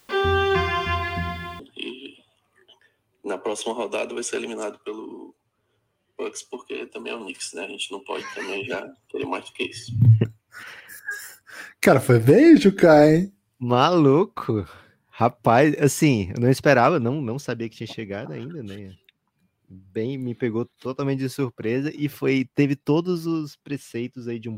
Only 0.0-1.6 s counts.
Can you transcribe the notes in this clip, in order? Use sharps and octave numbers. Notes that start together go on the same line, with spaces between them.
G4
F2
F2 F4
F2
F4
F2